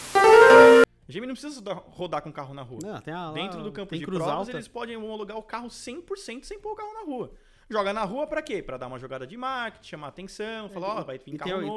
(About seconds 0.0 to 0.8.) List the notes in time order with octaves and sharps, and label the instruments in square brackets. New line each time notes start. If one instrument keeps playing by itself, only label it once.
[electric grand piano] G4
A4
A#4
C5
C4 A#4 D5